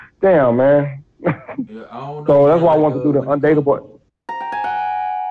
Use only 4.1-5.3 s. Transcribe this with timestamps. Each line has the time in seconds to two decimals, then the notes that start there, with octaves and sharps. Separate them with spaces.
4.29 A#5
4.40 G5
4.52 G#5
4.64 F#5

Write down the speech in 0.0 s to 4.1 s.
Damn, man. Yeah, I don't know. So that's why I want to do the uh, undateable.